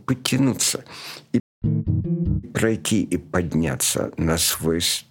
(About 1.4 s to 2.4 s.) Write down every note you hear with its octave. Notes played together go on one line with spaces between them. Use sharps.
A2 D#3 A3
F#2 A#2 D#3
E3 F3
C#2 G2 D#3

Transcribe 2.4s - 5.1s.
пройти и подняться на свой